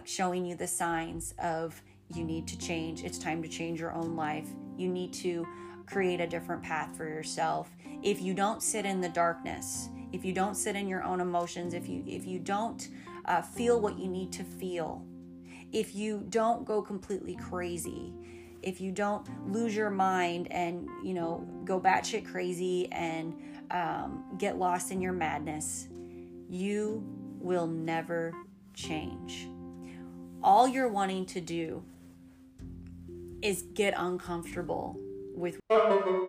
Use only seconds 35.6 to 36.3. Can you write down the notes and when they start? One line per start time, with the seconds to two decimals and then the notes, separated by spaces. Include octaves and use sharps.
35.70 A3
35.76 G#3
35.90 G3
36.05 F#3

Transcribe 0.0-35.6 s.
showing you the signs of you need to change. It's time to change your own life. You need to create a different path for yourself. If you don't sit in the darkness, if you don't sit in your own emotions, if you if you don't uh, feel what you need to feel, if you don't go completely crazy, if you don't lose your mind and you know go batshit crazy and um, get lost in your madness, you will never change. All you're wanting to do is get uncomfortable with